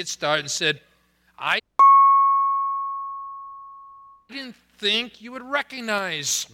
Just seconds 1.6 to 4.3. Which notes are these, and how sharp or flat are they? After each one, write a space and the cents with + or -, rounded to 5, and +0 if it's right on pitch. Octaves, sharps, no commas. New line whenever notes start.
C#6 -15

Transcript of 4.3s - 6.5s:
didn't think you would recognize